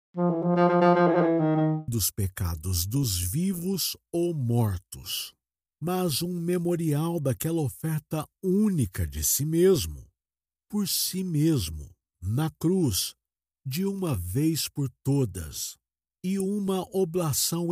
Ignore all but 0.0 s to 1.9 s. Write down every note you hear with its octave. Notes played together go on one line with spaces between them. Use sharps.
F3
E3
F3
F3
F3
F3
F3
E3
F3
E3
D#3
D#3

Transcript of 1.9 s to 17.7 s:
dos pecados dos vivos ou mortos, mas um memorial daquela oferta única de si mesmo, por si mesmo, na cruz, de uma vez por todas, e uma oblação